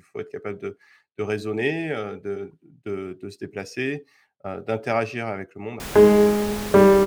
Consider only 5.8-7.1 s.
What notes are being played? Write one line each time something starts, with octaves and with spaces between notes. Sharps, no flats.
G#3
G3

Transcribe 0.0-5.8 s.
Il faut être capable de raisonner, de se déplacer, d'interagir avec le monde.